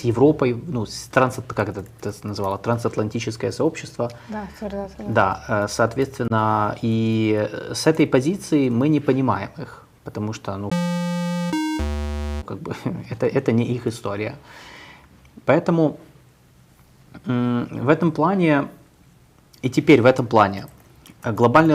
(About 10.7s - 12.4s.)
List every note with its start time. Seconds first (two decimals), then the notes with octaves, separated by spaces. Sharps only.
10.71 F3
11.53 D#4
11.79 D2